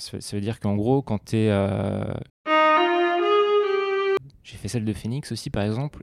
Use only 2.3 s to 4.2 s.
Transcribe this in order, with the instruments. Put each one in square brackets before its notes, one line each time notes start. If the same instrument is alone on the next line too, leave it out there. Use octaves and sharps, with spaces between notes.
[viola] D#4
F4
G#4
G4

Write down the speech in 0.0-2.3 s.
Ça veut dire qu'en gros, quand t'es. euh,